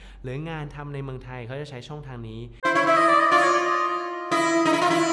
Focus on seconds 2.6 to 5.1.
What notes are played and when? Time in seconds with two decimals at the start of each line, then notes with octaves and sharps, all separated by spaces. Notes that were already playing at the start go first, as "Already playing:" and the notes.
2.64 E4 C5
2.75 E4 C#5
2.87 E4 E5
2.97 D#5
3.09 D5
3.20 D#5
3.31 F4 D5
3.42 C#5
3.53 D5
3.65 D#5
4.31 E4 D#5
4.65 D#4
4.73 E4
4.82 F4
4.90 E4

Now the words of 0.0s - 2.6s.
หรืองานทำในเมืองไทยเขาจะใช้ช่องทางนี้